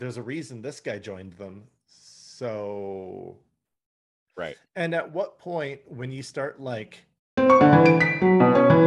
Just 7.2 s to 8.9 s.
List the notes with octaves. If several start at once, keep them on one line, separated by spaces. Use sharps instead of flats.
C4
C#6
D3
E3
D7
B6
F#3
B2
C#4
E3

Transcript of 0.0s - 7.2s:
there's a reason this guy joined them. So, right. and at what point when you start like